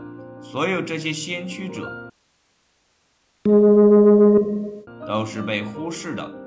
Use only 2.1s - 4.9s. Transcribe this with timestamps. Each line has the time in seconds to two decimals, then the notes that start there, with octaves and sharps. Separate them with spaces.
3.45 G#3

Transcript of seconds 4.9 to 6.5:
都是被忽视的